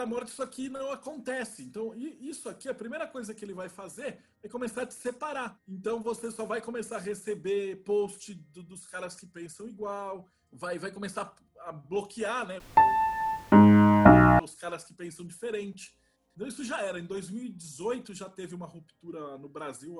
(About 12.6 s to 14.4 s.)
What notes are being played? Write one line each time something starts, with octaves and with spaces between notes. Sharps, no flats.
A5
G#2
B1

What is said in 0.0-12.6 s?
morte isso aqui não acontece. Então, isso aqui, a primeira coisa que ele vai fazer é começar a te separar. Então, você só vai começar a receber post do, dos caras que pensam igual, vai, vai começar a bloquear né,